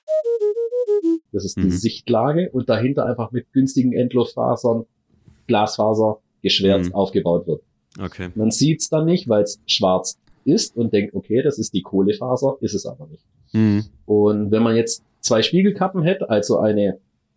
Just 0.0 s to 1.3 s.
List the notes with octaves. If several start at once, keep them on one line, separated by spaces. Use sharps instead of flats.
D#5
A#4
G#4
A#4
B4
G#4
E4